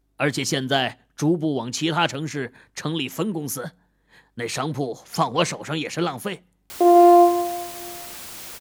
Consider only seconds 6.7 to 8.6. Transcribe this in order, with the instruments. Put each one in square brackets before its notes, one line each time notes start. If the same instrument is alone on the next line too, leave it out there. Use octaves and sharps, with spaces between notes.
[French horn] F4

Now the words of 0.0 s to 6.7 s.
而且现在逐步往其他城市成立分公司。那商铺放我手上也是浪费，